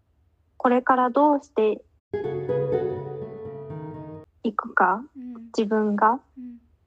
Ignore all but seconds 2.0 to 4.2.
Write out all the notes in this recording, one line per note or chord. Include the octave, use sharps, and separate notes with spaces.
G#4
C#3 F#4 A4
C#3 G#4 B4
C#3 F#4 A4
C#3
A3
C#3
D#3
D#3